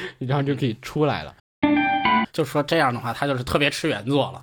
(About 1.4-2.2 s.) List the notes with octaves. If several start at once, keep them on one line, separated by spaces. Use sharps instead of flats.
D4
G5
A3 F4 F#5 B5